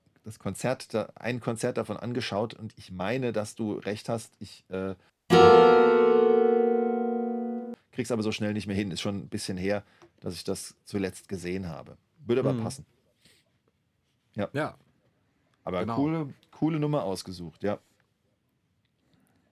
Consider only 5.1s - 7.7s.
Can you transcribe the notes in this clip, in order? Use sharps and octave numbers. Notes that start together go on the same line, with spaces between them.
A#3 B3 F4 F#4 A4 A#4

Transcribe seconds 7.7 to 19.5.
krieg's aber so schnell nicht mehr hin. Ist schon ein bisschen her, dass ich das zuletzt gesehen habe. Würde aber passen. Ja. Aber Genau. coole, coole Nummer ausgesucht, ja.